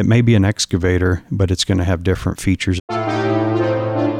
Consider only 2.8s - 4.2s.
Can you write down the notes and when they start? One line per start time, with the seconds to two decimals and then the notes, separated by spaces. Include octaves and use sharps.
2.89 A2 F4 A4
3.07 A2 D#4 G4
3.24 A2
3.42 A2
3.53 F4
3.59 A2 C4 D#4
3.78 A2
3.95 A#2 D4 F4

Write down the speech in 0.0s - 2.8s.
may be an excavator but it's going to have different features